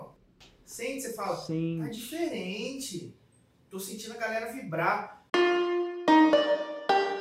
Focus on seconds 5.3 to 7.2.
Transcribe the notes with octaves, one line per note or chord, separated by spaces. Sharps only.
F4
D#4
D5
G4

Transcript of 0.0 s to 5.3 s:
sente, você fala, sente. tá diferente. Tô sentindo a galera vibrar.